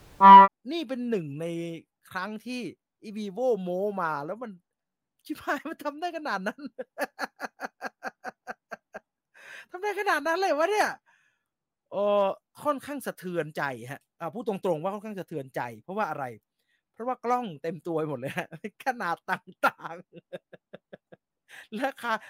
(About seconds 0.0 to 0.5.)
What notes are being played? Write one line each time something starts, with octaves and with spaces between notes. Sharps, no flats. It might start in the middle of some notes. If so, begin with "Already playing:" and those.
G3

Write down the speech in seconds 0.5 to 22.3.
นี่เป็นหนึ่งในครั้งที่อีวีโวโมมาแล้วมันชิบหายมันทำได้ขนาดนั้นทำได้ขนาดนั้นเลยวะเนี่ยเออค่อนข้างสะเทือนใจฮะอ่าพูดตรงๆว่าค่อนข้างสะเทือนใจ เพราะว่าอะไรเพราะว่ากล้องเต็มตัวหมดเลยฮะขนาดต่างๆราคา